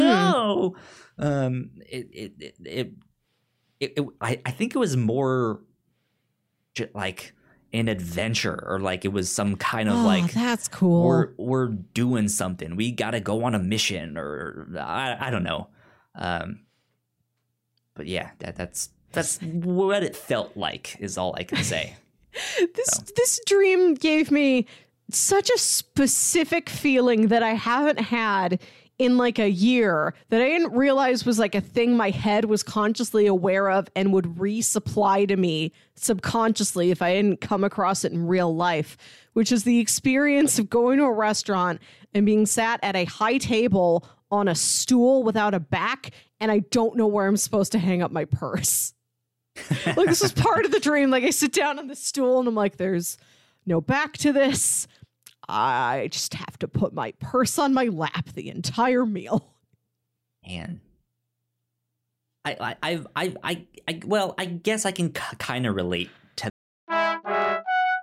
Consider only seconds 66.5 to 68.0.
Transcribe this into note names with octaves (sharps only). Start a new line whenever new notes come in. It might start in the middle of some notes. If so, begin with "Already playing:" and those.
G#3 E4
G3 G#3 F#4 G#4 E5
F#5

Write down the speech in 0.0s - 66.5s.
no. Um, it it it, it, it, it I, I think it was more like an adventure or like it was some kind of oh, like that's cool. we're we're doing something. We got to go on a mission, or I, I don't know. Um, but yeah, that, that's that's what it felt like. Is all I can say. this this dream gave me such a specific feeling that I haven't had in like a year that I didn't realize was like a thing my head was consciously aware of and would resupply to me subconsciously if I didn't come across it in real life, which is the experience of going to a restaurant and being sat at a high table on a stool without a back and I don't know where I'm supposed to hang up my purse like this was part of the dream. Like I sit down on the stool and I'm like, there's no back to this. I just have to put my purse on my lap the entire meal. And I I I I, I, well, I guess I can k- kind of relate to